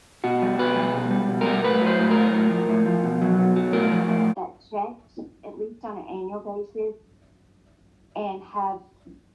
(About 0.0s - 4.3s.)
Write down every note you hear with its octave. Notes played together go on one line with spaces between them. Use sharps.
B2 F#4
G3
B2 B4
G3
B2
G3
B2
G3 A#4
A2 B4
F#3
C5
A2
A#4
F#3
A2
F3
A2
F3
B2
F#3
B2
F#3
A2 A#4
F3
A2